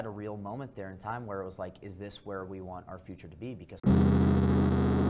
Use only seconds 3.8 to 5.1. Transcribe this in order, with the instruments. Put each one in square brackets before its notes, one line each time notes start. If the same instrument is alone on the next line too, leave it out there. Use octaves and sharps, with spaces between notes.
[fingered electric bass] E2 C3 G3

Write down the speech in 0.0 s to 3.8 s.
a real moment there in time where it was like, is this where we want our future to be? Because